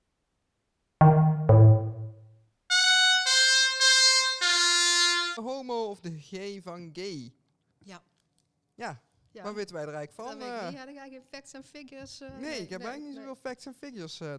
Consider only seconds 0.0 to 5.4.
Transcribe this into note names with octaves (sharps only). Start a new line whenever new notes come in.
D#3
A2
F#5
C5
C5
F4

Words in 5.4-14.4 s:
homo of de G van gay. Ja. Ja, ja. waar weten wij er eigenlijk van? ik eh? niet. Had ik eigenlijk geen facts en figures? eh, nee, ik heb nee, eigenlijk niet zoveel facts en figures eh,